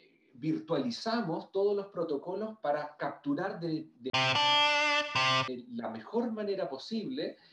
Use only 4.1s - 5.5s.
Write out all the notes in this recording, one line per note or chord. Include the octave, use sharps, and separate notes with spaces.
C3
D4
C3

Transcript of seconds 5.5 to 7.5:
la mejor manera posible